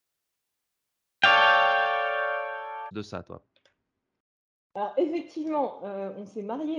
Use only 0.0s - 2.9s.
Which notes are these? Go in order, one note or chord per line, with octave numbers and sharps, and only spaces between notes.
A4 C#5 D5 F5 G5